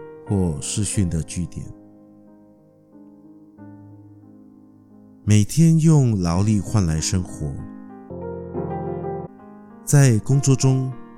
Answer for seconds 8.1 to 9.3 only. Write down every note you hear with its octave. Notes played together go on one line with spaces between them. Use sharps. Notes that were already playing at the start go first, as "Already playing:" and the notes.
Already playing: F1 F2 C3 F3
A#4
F1 F2 D#3 G3 F4
G4
F4
G4